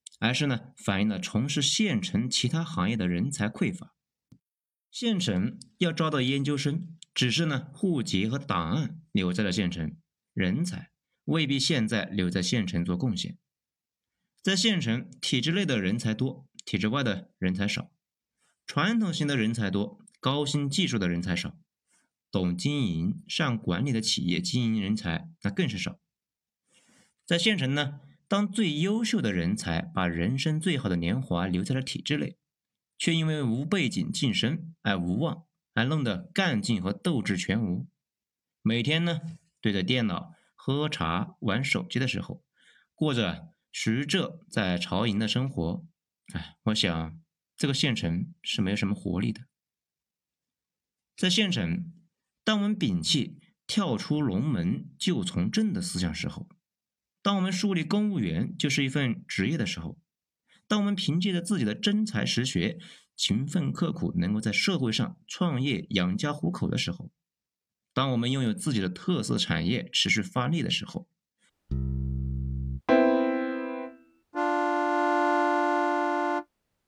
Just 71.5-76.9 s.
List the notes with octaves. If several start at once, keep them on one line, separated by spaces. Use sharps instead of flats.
C2
B3 C4 E4
D4 F4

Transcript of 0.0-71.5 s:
而是呢反映了从事县城其他行业的人才匮乏。县城要招到研究生，只是呢户籍和档案留在了县城，人才未必现在留在县城做贡献。在县城，体制内的人才多，体制外的人才少；传统型的人才多，高新技术的人才少；懂经营、善管理的企业经营人才那更是少。在县城呢，当最优秀的人才把人生最好的年华留在了体制内，却因为无背景晋升而无望，而弄得干劲和斗志全无。每天呢，对着电脑喝茶、玩手机的时候，过着。徐浙在朝营的生活，哎，我想这个县城是没有什么活力的。在县城，当我们摒弃跳出龙门就从政的思想时候，当我们树立公务员就是一份职业的时候，当我们凭借着自己的真才实学、勤奋刻苦，能够在社会上创业养家糊口的时候，当我们拥有自己的特色产业持续发力的时候，